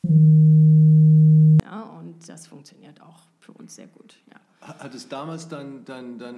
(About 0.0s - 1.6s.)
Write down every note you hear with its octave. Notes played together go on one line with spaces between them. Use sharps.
F3
D#3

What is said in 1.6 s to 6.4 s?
Ja? Und das funktioniert auch für uns sehr gut. Ja. Hat es damals deinen dein, dein